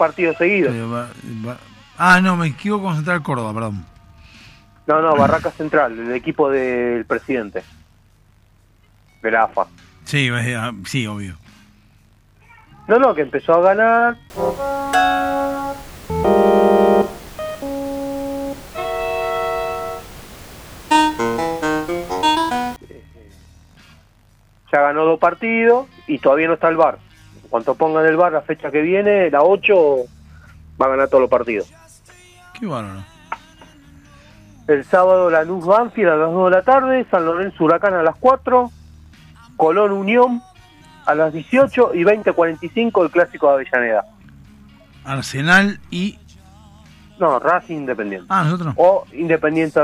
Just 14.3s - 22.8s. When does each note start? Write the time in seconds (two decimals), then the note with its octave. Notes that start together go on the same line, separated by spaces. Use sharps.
14.36 G#2 F3 G3
14.57 C#4
14.93 E5 F#5 G#5
16.10 E2 A4
16.24 G3 G#3 F4 G4 A#4 D#5
17.39 D#5
17.62 C#4
18.75 F#4 A#4 E5
20.91 D#4
21.19 A#2
21.38 E3
21.62 D#3
21.88 F3
22.10 F#2
22.23 D#4
22.37 E4
22.51 B3